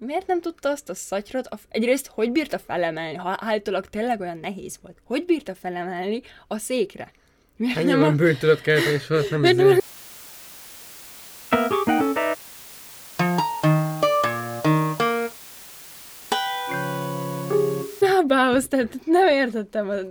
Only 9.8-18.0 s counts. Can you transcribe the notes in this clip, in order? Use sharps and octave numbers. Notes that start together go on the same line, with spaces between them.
A#3 B3 A#4 E5
G4 G#4 C#6 D6
A#3 D#4 F#5 G5
C#4 A4
D#4 B4 D5 E5 A#5
F3
A#5
D#3
D5
A#2
D#3
A#3
B4 G5
C#3 F3 C#5 G6 C7 D7
G4 G#4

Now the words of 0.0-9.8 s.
Miért nem tudta azt a szatyrot? A, egyrészt, hogy bírta felemelni, ha állítólag tényleg olyan nehéz volt? Hogy bírta felemelni a székre? Miért Ennyi nem a, van bűntudat kelteni, és volt nem miért nem a izé.